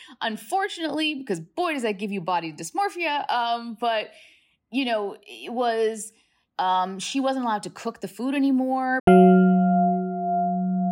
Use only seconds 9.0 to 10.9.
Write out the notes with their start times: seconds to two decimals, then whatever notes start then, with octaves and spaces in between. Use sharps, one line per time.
9.07 F#3 F5